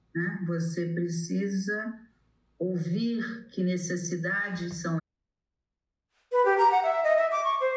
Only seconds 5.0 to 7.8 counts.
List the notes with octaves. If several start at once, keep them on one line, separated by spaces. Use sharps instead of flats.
B4
G4
A#5
F#5
E5
D#5
E5
D6
C#6
C5